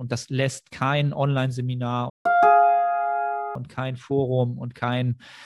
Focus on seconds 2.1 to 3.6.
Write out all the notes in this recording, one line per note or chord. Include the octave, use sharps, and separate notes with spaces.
F5
G#4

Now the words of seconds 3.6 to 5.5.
und kein Forum und kein,